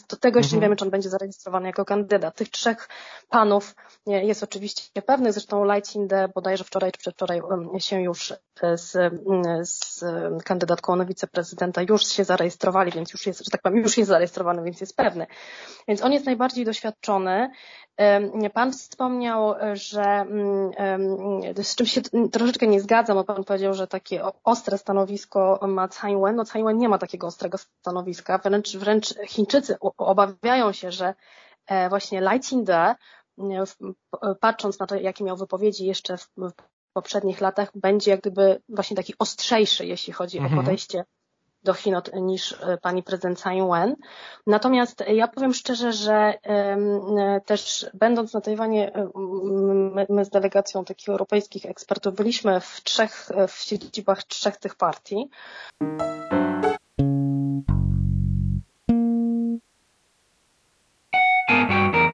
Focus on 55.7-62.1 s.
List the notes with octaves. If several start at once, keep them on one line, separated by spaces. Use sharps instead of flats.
D#3
E5
G2 F#3 C5
G#4 A4 F#5
C#3
F#1
A#3
F#5
G#2 B3 A#4 F5 G#5 A5
G2 F#4 G5
E2 A#4